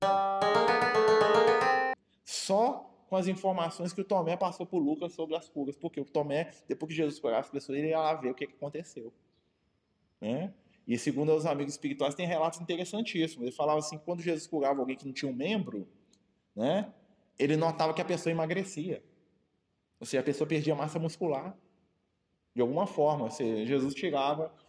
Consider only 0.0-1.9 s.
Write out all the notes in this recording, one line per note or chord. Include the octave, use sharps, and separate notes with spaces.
G3
G#3
A#3
B3
B3
A3
A3
G#3
A#3
B3
C4